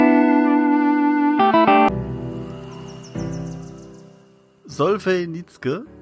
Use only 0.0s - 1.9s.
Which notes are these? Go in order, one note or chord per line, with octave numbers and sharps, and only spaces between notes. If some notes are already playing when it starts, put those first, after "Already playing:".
Already playing: B3 D4 E4
A3 G4
E4
D4 G4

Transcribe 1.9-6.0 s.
Solveig Nitzke